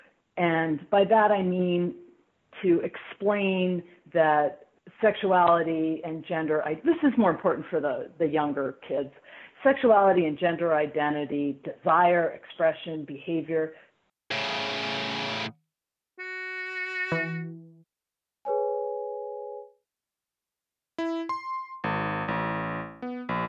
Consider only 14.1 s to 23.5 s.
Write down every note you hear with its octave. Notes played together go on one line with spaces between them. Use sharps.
A2 C#3
F#4
E3
G#4 B4 C#5 G#5
E4
C6
G#1
A1
B3
A#1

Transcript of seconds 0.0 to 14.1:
And by that I mean to explain that sexuality and gender, I, this is more important for the, the younger kids, sexuality and gender identity, desire, expression, behavior,